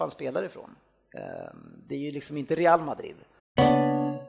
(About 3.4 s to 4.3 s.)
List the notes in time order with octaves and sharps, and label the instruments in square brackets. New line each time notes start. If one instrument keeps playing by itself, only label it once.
[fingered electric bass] C#3 A#3 [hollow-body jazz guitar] B3 D4 [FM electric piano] C#5